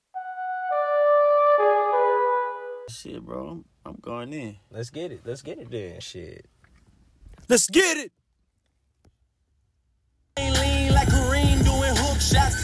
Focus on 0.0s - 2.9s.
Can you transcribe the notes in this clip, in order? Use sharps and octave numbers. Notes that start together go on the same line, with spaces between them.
F#5
D5
G#4
B4